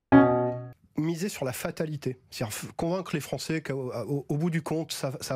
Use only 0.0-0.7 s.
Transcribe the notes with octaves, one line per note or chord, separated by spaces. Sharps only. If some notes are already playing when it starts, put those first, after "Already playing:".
B2 C#4